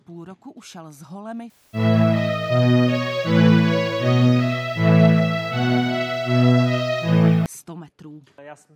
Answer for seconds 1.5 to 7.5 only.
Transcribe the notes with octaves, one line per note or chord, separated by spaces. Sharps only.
A2 E3 E5
D#5
B2 D#5
C#5
A2 E3 B4
C#5
B2 D#5
E5
A2 E3
E5
B2 F#5
E5
B2 E5
D#5
A2 E3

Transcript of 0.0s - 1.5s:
půl roku ušel s holemi